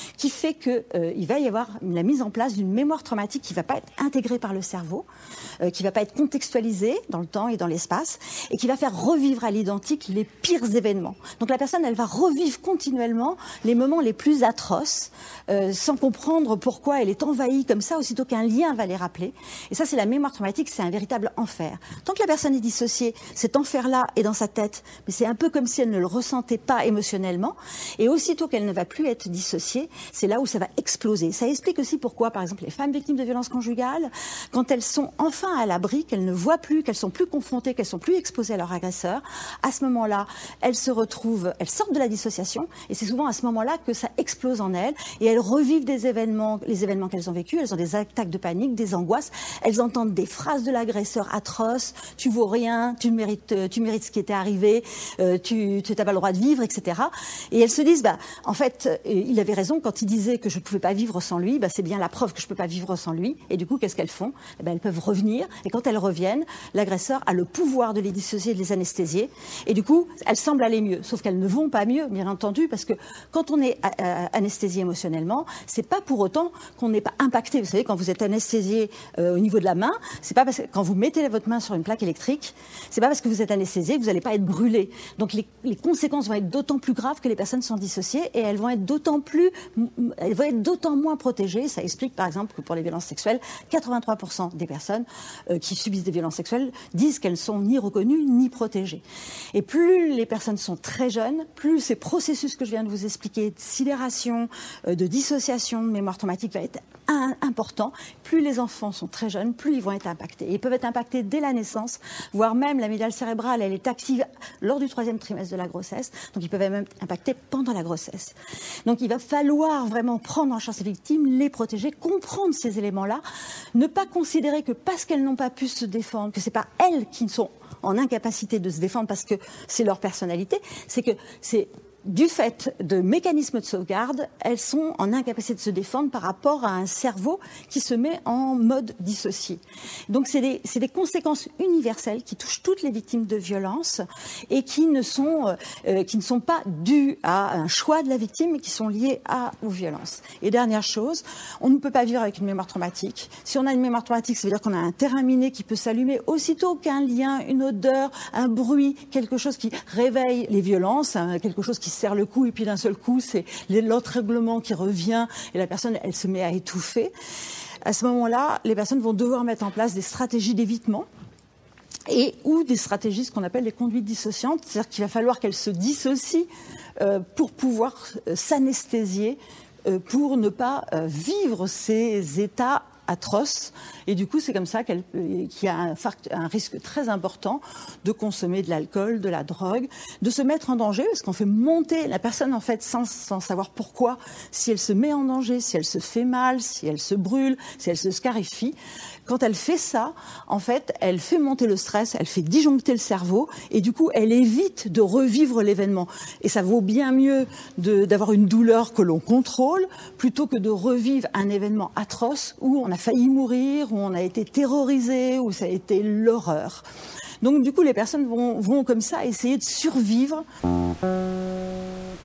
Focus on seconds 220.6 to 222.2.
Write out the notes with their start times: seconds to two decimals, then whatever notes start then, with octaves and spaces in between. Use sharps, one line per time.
220.64 F2
221.03 F#3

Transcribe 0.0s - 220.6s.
qui fait qu'il euh, va y avoir la mise en place d'une mémoire traumatique qui ne va pas être intégrée par le cerveau, euh, qui ne va pas être contextualisée dans le temps et dans l'espace, et qui va faire revivre à l'identique les pires événements. Donc la personne, elle va revivre continuellement les moments les plus atroces, euh, sans comprendre pourquoi elle est envahie comme ça, aussitôt qu'un lien va les rappeler. Et ça, c'est la mémoire traumatique, c'est un véritable enfer. Tant que la personne est dissociée, cet enfer-là est dans sa tête mais c'est un peu comme si elle ne le ressentait pas émotionnellement. Et aussitôt qu'elle ne va plus être dissociée, c'est là où ça va exploser. Ça explique aussi pourquoi, par exemple, les femmes victimes de violences conjugales, quand elles sont enfin à l'abri, qu'elles ne voient plus, qu'elles sont plus confrontées, qu'elles sont plus exposées à leur agresseur, à ce moment-là, elles se retrouvent, elles sortent de la dissociation, et c'est souvent à ce moment-là que ça explose en elles, et elles revivent les événements qu'elles ont vécus, elles ont des attaques de panique, des angoisses, elles entendent des phrases de l'agresseur atroces, tu vaux rien, tu mérites, tu mérites ce qui était arrivé euh, tu n'as pas le droit de vivre, etc. Et elles se disent, bah, en fait, euh, il avait raison quand il disait que je ne pouvais pas vivre sans lui, bah, c'est bien la preuve que je ne peux pas vivre sans lui. Et du coup, qu'est-ce qu'elles font? Eh ben, Elles peuvent revenir, et quand elles reviennent, l'agresseur a le pouvoir de les dissocier, de les anesthésier, et du coup, elles semblent aller mieux. Sauf qu'elles ne vont pas mieux, bien entendu, parce que quand on est euh, anesthésié émotionnellement, c'est pas pour autant qu'on n'est pas impacté. Vous savez, quand vous êtes anesthésié au niveau de la main, c'est pas parce quand vous mettez votre main sur une plaque électrique, c'est pas parce que vous êtes anesthésié que vous n'allez pas être brûlées. Donc les, conséquences vont être d'autant plus graves que les personnes sont dissociées et elles vont être d'autant plus, elles vont être d'autant moins protégées. Ça explique par exemple que pour les violences sexuelles, 83% des personnes euh, qui subissent des violences sexuelles disent qu'elles ne sont ni reconnues ni protégées. Et plus les personnes sont très jeunes, plus ces processus que je viens de vous expliquer, de sidération, euh, de dissociation, de mémoire traumatique va être important. Plus les enfants sont très jeunes, plus ils vont être impactés. ils peuvent être impactés dès la naissance, voire même l'amygdale cérébrale, elle est active lors du troisième trimestre de la grossesse. Donc ils peuvent même être impactés pendant la grossesse. Donc il va falloir vraiment prendre en charge ces victimes, les protéger, comprendre ces éléments-là, ne pas considérer que parce qu'elles n'ont pas pu se défendre, que c'est pas elles qui sont en incapacité de se défendre parce que c'est leur personnalité, c'est que c'est du fait de mécanismes de sauvegarde, elles sont en incapacité de se défendre par rapport à un cerveau qui se met en mode dissocié. Donc c'est des, des, conséquences universelles qui touchent toutes les victimes de violence et qui ne sont, euh, euh, qui ne sont pas dues à un choix de la victime, mais qui sont liées à, aux violences. Et dernière chose, on ne peut pas vivre avec une mémoire traumatique. Si on a une mémoire traumatique, ça veut dire qu'on a un terrain miné qui peut s'allumer aussitôt qu'un lien, une odeur, un bruit, quelque chose qui réveille les violences, hein, quelque chose qui serre le coup et puis d'un seul coup, c'est l'autre règlement qui revient et la personne, elle se met à étouffer. À ce moment-là, les personnes vont devoir mettre en place des stratégies d'évitement et ou des stratégies ce qu'on appelle les conduites dissociantes, c'est-à-dire qu'il va falloir qu'elles se dissocient euh, pour pouvoir euh, s'anesthésier, euh, pour ne pas vivre ces états atroce. Et du coup, c'est comme ça qu'il y a un, un, risque très important de consommer de l'alcool, de la drogue, de se mettre en danger, parce qu'on fait monter la personne, en fait, sans, sans, savoir pourquoi, si elle se met en danger, si elle se fait mal, si elle se brûle, si elle se scarifie. Quand elle fait ça, en fait, elle fait monter le stress, elle fait disjoncter le cerveau, et du coup, elle évite de revivre l'événement. Et ça vaut bien mieux d'avoir une douleur que l'on contrôle, plutôt que de revivre un événement atroce où on a failli mourir, où on a été terrorisé, où ça a été l'horreur. Donc du coup, les personnes vont, vont, comme ça essayer de survivre